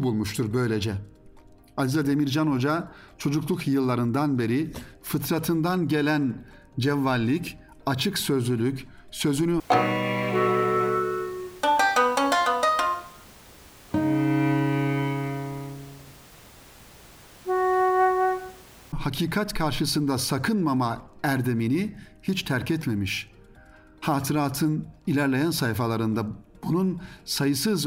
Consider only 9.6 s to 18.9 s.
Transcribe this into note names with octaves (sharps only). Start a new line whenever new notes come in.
B2 D#3 F#3 G3 F#5
F#4 A4
D4
G4
B3
C#4
F4
B3
D#5
F4
C#3 D#4
F#4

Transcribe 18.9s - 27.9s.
hakikat karşısında sakınmama erdemini hiç terk etmemiş. Hatıratın ilerleyen sayfalarında bunun sayısız